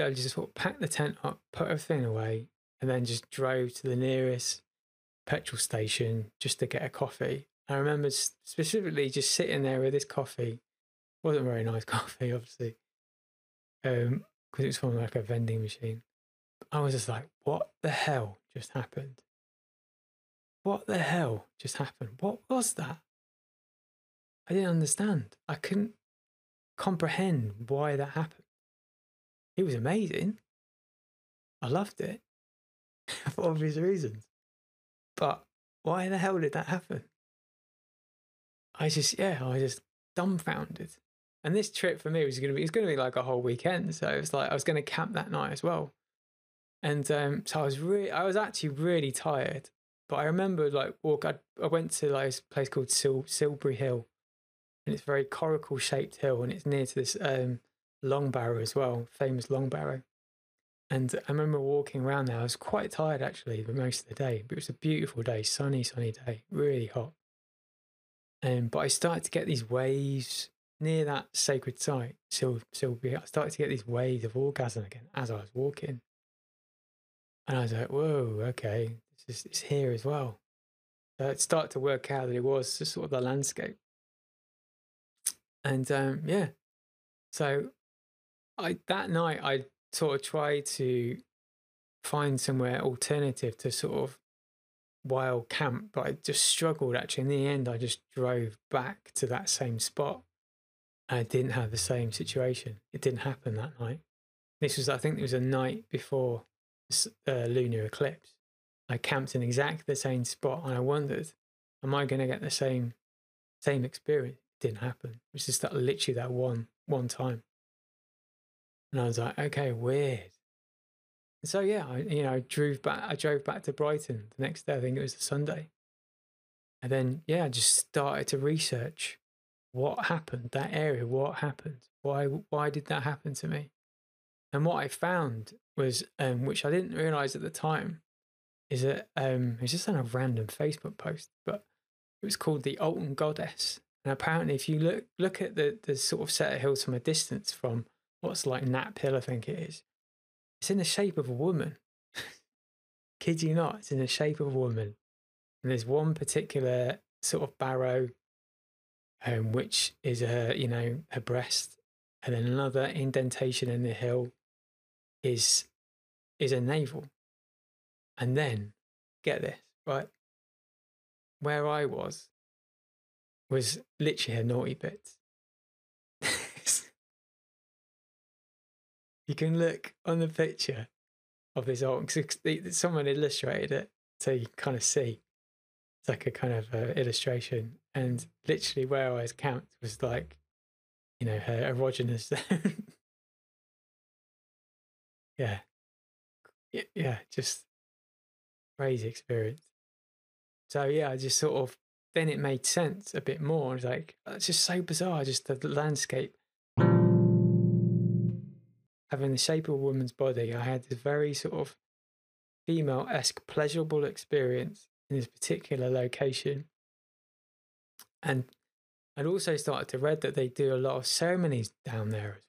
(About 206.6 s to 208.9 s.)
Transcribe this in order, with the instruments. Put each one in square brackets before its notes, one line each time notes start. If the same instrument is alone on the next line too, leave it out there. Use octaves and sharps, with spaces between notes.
[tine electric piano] A#2 C#3 E3 F3 G3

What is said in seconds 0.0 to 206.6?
I just sort of packed the tent up, put everything away, and then just drove to the nearest petrol station just to get a coffee. I remember specifically just sitting there with this coffee. Wasn't very nice coffee, obviously, because um, it was from like a vending machine. I was just like, what the hell just happened? What the hell just happened? What was that? I didn't understand. I couldn't comprehend why that happened. It was amazing. I loved it for obvious reasons. But why the hell did that happen? I just, yeah, I was just dumbfounded. And this trip for me was going to be, it's going to be like a whole weekend. So it was like, I was going to camp that night as well. And um, so I was really, I was actually really tired. But I remember like walk, I, I went to like a place called Sil, Silbury Hill. And it's a very coracle shaped hill. And it's near to this um, long barrow as well, famous long barrow. And I remember walking around there. I was quite tired actually, for most of the day, but it was a beautiful day, sunny, sunny day, really hot. Um, but I started to get these waves near that sacred site, Sil- Silby. I started to get these waves of orgasm again as I was walking. And I was like, whoa, okay, this is it's here as well. So it started to work out that it was just sort of the landscape. And um, yeah, so I that night I sort of tried to find somewhere alternative to sort of wild camp, but I just struggled actually. In the end, I just drove back to that same spot. I didn't have the same situation. It didn't happen that night. This was, I think, it was a night before uh, lunar eclipse. I camped in exactly the same spot, and I wondered, am I going to get the same same experience didn't happen. It was just that literally that one one time. And I was like, okay, weird. So yeah, I, you know, I drove back. I drove back to Brighton the next day. I think it was a Sunday, and then yeah, I just started to research what happened that area. What happened? Why? Why did that happen to me? And what I found was, um, which I didn't realize at the time, is that um, it's just on a random Facebook post, but it was called the Alton Goddess. And apparently, if you look look at the the sort of set of hills from a distance from what's like Knapp Hill, I think it is, it's in the shape of a woman. Kid you not, it's in the shape of a woman. And there's one particular sort of barrow, um, which is her, you know, her breast, and then another indentation in the hill is is a navel. And then, get this, right? Where I was was literally a naughty bit. you can look on the picture of this old, someone illustrated it so you kind of see. It's like a kind of uh, illustration. And literally where I was camped was like, you know, her erogenous. zone. yeah. Yeah, just crazy experience. So yeah, I just sort of then it made sense a bit more. It's like uh, it's just so bizarre, just the, the landscape